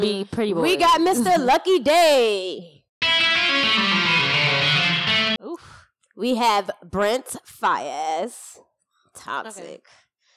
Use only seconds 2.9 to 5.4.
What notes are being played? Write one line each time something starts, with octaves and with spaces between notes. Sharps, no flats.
E4
E4
F4
C#4
A3
G3
F3
E3
C#3
D3
C#3
D3
F3
A3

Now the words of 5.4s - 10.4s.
Oof. We have Brent Faiyaz. Toxic.